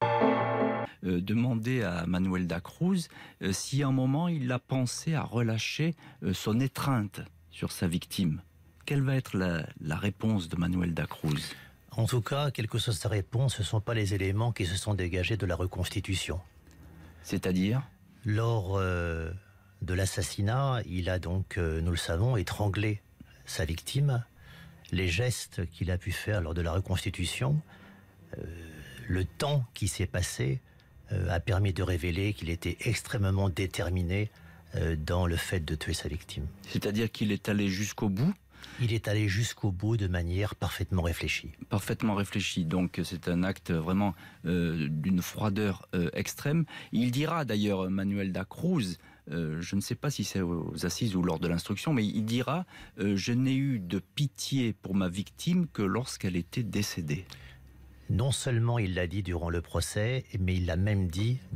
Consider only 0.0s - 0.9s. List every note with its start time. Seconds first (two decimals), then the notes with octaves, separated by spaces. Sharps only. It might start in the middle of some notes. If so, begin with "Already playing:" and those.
0.02 A#2 A5
0.21 A3 C4
0.40 A#2
0.60 A3 C4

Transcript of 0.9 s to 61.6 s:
demander à Manuel da Cruz si à un moment il a pensé à relâcher son étreinte sur sa victime. Quelle va être la, la réponse de Manuel da Cruz En tout cas, quelle que soit sa réponse, ce ne sont pas les éléments qui se sont dégagés de la reconstitution. C'est-à-dire? Lors de l'assassinat, il a donc, euh, nous le savons, étranglé sa victime. Les gestes qu'il a pu faire lors de la reconstitution, euh, le temps qui s'est passé euh, a permis de révéler qu'il était extrêmement déterminé dans le fait de tuer sa victime. C'est-à-dire qu'il est allé jusqu'au bout? Il est allé jusqu'au bout de manière parfaitement réfléchie. Parfaitement réfléchie. Donc c'est un acte vraiment d'une froideur extrême. Il dira d'ailleurs Manuel da Cruz euh, je ne sais pas si c'est aux assises ou lors de l'instruction, mais il dira euh, Je n'ai eu de pitié pour ma victime que lorsqu'elle était décédée. Non seulement il l'a dit durant le procès, mais il l'a même dit